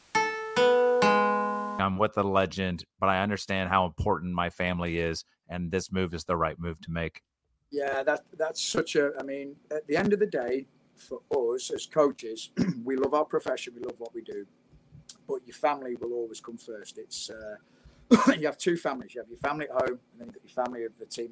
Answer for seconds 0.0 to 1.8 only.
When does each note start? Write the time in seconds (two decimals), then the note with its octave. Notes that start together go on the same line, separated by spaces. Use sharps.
0.15 A4
0.56 B3
1.02 G#3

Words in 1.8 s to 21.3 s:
I'm with the legend, but I understand how important my family is, and this move is the right move to make." Yeah, that that's such a. I mean, at the end of the day, for us as coaches, we love our profession, we love what we do, but your family will always come first. It's uh, you have two families. You have your family at home, and then you've got your family of the team